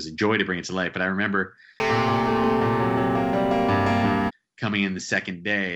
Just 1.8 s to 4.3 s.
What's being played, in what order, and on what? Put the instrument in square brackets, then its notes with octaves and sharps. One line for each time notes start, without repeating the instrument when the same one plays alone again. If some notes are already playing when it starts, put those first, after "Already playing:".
Already playing: [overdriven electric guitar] C3 [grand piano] A3
[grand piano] A#2
A#2
A3
A3
A#2
F#3
F#3
A#3
G3
A#3
G2
A#3
G2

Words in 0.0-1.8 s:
a joy to bring it to life. But I remember